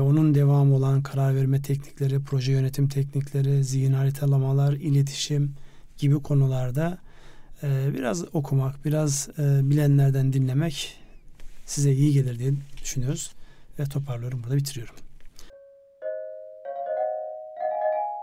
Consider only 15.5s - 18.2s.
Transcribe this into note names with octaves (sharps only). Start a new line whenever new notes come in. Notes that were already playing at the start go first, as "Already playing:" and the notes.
Already playing: C#5
C5 D#5
C#5 F5
C#5 F5
C5 D#5
D#5 F#5
F5
D#5 F#5
F5 G#5
D#5 F#5
F5 G#5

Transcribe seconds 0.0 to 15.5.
onun devamı olan karar verme teknikleri, proje yönetim teknikleri, zihin haritalamalar, iletişim gibi konularda e, biraz okumak, biraz e, bilenlerden dinlemek size iyi gelir diye düşünüyoruz ve toparlıyorum burada bitiriyorum.